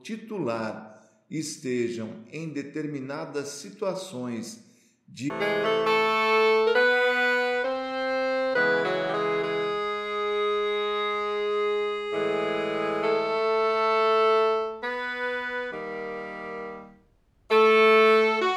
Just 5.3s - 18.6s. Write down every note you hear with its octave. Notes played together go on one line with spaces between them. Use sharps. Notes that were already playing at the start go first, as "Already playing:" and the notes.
Already playing: C3 E3 A3
G#3 G#4
A3 A4
A3 A4
A#4
B3 B4
C4 C5
C#3 E3 G#3 B3 B4
F#3 F#4
G4
G#3 G#4
G#3 G#4
A2 E3 G#3
A3 A4
B3 B4
D#3 G3 A#3
A3 A4
F#4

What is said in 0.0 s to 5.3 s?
titular estejam em determinadas situações de